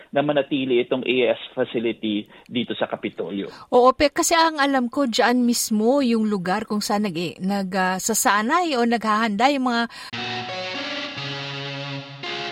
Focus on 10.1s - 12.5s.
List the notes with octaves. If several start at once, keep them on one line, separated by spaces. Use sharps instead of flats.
A#2 F#4
F#4 C#5
C#4 D4
C#3
F4 G#4